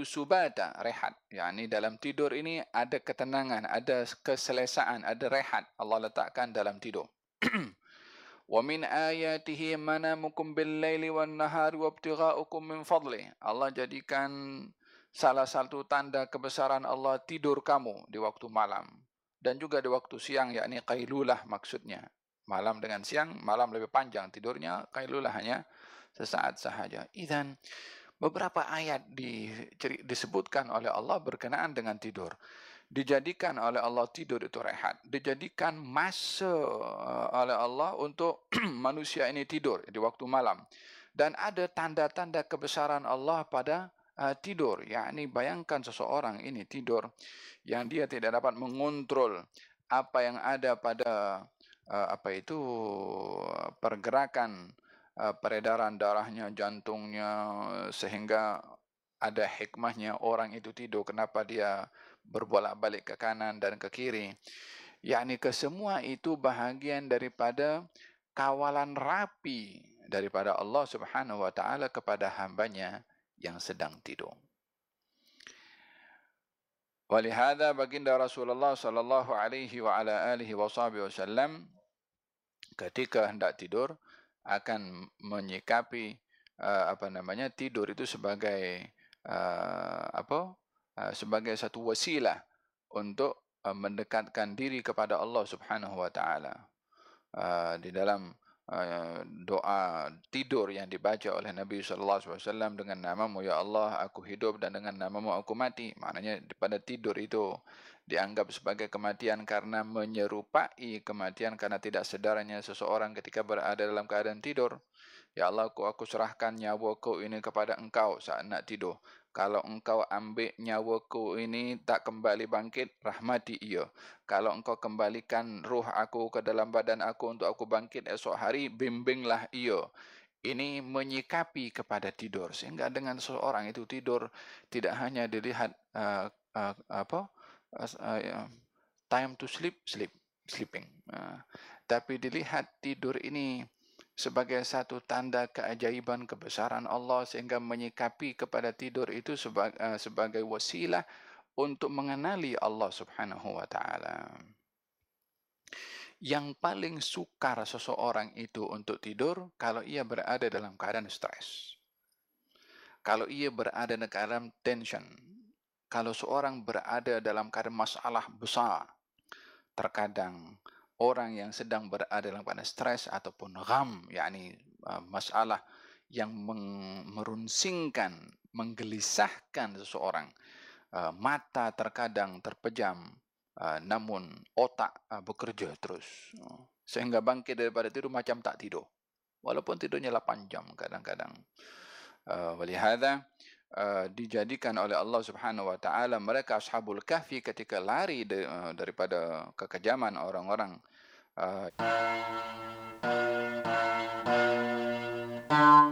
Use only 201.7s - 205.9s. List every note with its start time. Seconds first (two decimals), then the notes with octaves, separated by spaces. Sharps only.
201.79 A2
203.03 A#2
203.65 A2
204.26 A#2
205.50 D3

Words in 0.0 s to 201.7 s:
subata, rehat. Yani dalam tidur ini ada ketenangan, ada keselesaan, ada rehat Allah letakkan dalam tidur. Wa min ayatihi manamukum bil-laili wan-nahari wabtigha'ukum min fadli. Allah jadikan salah satu tanda kebesaran Allah tidur kamu di waktu malam dan juga di waktu siang yakni qailulah maksudnya malam dengan siang malam lebih panjang tidurnya qailulah hanya sesaat sahaja idzan beberapa ayat disebutkan oleh Allah berkenaan dengan tidur dijadikan oleh Allah tidur itu rehat. Dijadikan masa uh, oleh Allah untuk manusia ini tidur di waktu malam. Dan ada tanda-tanda kebesaran Allah pada uh, tidur. yakni bayangkan seseorang ini tidur yang dia tidak dapat mengontrol apa yang ada pada apa itu pergerakan uh, peredaran darahnya, jantungnya sehingga ada hikmahnya orang itu tidur. Kenapa dia berbolak-balik ke kanan dan ke kiri? Yakni kesemua itu bahagian daripada kawalan rapi daripada Allah Subhanahu wa taala kepada hambanya yang sedang tidur Walihada baginda Rasulullah sallallahu alaihi wa ala alihi wasallam ketika hendak tidur akan menyikapi uh, apa namanya tidur itu sebagai uh, apa uh, sebagai satu wasilah untuk uh, mendekatkan diri kepada Allah Subhanahu wa taala. Uh, di dalam doa tidur yang dibaca oleh Nabi wasallam dengan namamu ya Allah aku hidup dan dengan namamu aku mati. Maknanya pada tidur itu dianggap sebagai kematian karena menyerupai kematian karena tidak sedarnya seseorang ketika berada dalam keadaan tidur. Ya Allah, aku, aku serahkan nyawaku ini kepada engkau saat nak tidur. Kalau engkau ambil nyawaku ini tak kembali bangkit, rahmati ia. Kalau engkau kembalikan ruh aku ke dalam badan aku untuk aku bangkit esok hari, bimbinglah ia. Ini menyikapi kepada tidur. Sehingga dengan seorang itu tidur, tidak hanya dilihat uh, uh, apa uh, time to sleep, sleep, sleeping. Uh, tapi dilihat tidur ini sebagai satu tanda keajaiban kebesaran Allah sehingga menyikapi kepada tidur itu sebagai, uh, sebagai wasilah untuk mengenali Allah Subhanahu wa taala. Yang paling sukar seseorang itu untuk tidur kalau ia berada dalam keadaan stres. kalau ia berada dalam tension, kalau seorang berada dalam keadaan masalah besar, terkadang orang yang sedang berada dalam keadaan stres ataupun gham, yakni uh, masalah yang merunsingkan, menggelisahkan seseorang, uh, mata terkadang terpejam, uh, namun otak bekerja terus. Uh, sehingga bangkit daripada tidur macam tak tidur. Walaupun tidurnya 8 jam kadang-kadang. Walihada uh, dijadikan oleh Allah Subhanahu wa taala mereka ashabul kahfi ketika lari de, uh, daripada kekejaman orang-orang uh,